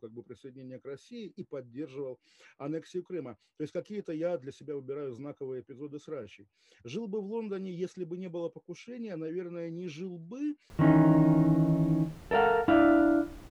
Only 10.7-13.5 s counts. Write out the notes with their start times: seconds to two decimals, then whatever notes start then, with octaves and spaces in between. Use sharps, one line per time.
10.79 D#3 E3 C#4 D#4
12.31 A4 A#4 D#5 F5 F#5
12.68 D4 E4 D5 F5